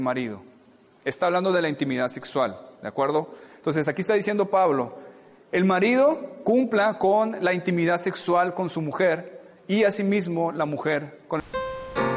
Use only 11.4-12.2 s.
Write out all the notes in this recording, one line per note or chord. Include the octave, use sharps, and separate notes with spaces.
C5
C3 F3 A#3 C#4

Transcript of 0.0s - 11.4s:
marido. Está hablando de la intimidad sexual, ¿de acuerdo? Entonces aquí está diciendo Pablo, el marido cumpla con la intimidad sexual con su mujer y asimismo la mujer con